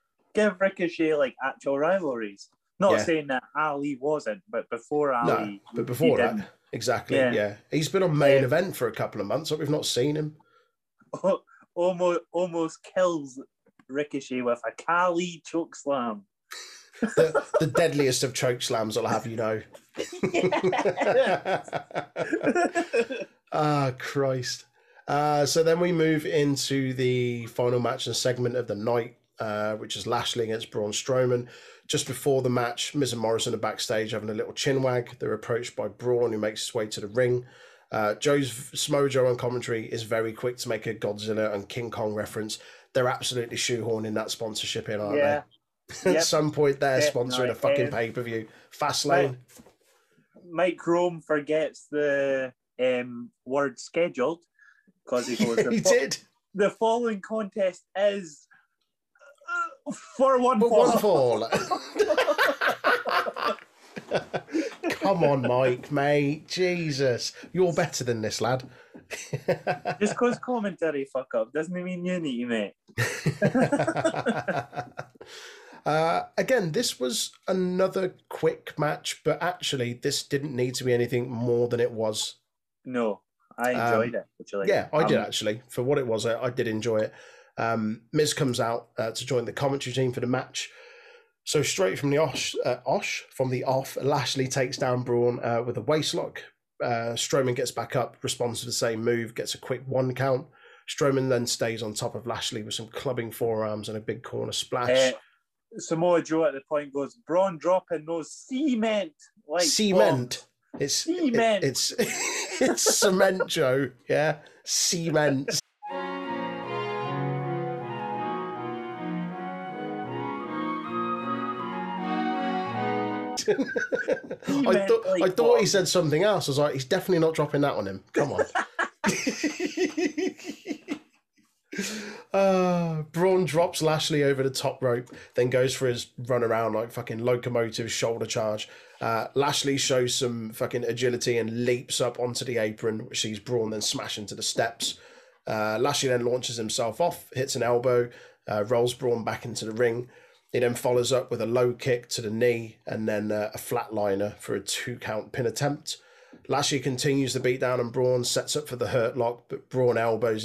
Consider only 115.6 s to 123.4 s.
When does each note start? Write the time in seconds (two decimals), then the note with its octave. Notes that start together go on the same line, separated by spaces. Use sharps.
115.83 G#5
115.90 F#3 C#4 F4 A#5
116.28 A#2 F3 A#3 C#4
116.66 B2 G#3 B3 F4 A#5
116.85 G#5
117.04 C#3 F#3 B3 F#5
117.42 F3 B3 F4
117.80 B2 G#3 B3 F4 G#5
117.90 A#5
118.00 G#5
118.18 F3 A#3 D#4 F#4
118.45 G#5
118.56 B2 A#3 F4 F#5
118.95 F3 A#3 D#4
119.32 F#3 C#4 F4 F#5
119.70 D#3 G#3 B3
120.08 B2 G#3 C#4 F4 A#5
120.20 B5
120.33 C#6
120.40 D#6
120.45 F3 A#3 D#4 C#6
120.84 A#2 F3 A#3 F4 D#6
121.22 B2 A#3 C#4 F#4
121.60 F#3 A#3 F4 B5
121.73 G#5
121.85 A#5
121.98 F#3 A#3 D#4 F#4 F#5
122.36 F#3 A#3 C#4 F#4
122.66 G#5
122.73 A#2 G#3 B3 D#4 F#5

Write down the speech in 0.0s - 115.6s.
Give Ricochet like actual rivalries. Not Yeah. saying that Ali wasn't, but before Ali, No, but before that, exactly. Yeah. Yeah. he's been on main Yeah. event for a couple of months, but we've not seen him. almost almost kills Ricochet with a Kali choke slam. The, the deadliest of choke slams, I'll have you know. Ah, Christ. Uh, so then we move into the final match and segment of the night, uh, which is Lashley against Braun Strowman. Just before the match, Miz and Morrison are backstage having a little chin wag. They're approached by Braun, who makes his way to the ring. Uh, Joe's Smojo on commentary is very quick to make a Godzilla and King Kong reference. They're absolutely shoehorning that sponsorship in, aren't Yeah. they? At Yep. some point, they're sponsoring a fucking pay per view. Fastlane. Mike Rome forgets the um, word scheduled because he goes, the, he fo- did. the following contest is for one But fall. one fall. Come on, Mike, mate. Jesus. You're better than this, lad. Just because commentary fuck up doesn't mean you need, mate. uh, again, this was another quick match, but actually, this didn't need to be anything more than it was. No, I enjoyed it. Actually. Yeah, I did Um, actually. For what it was, I, I did enjoy it. Um, Miz comes out uh, to join the commentary team for the match. So straight from the osh, uh, osh from the off, Lashley takes down Braun uh, with a waistlock. Uh, Strowman gets back up, responds to the same move, gets a quick one count. Strowman then stays on top of Lashley with some clubbing forearms and a big corner splash. Uh, Samoa Joe at the point goes, Braun dropping those cement like Cement. It's Cement. it- it's it's cement, Joe. Yeah, cement.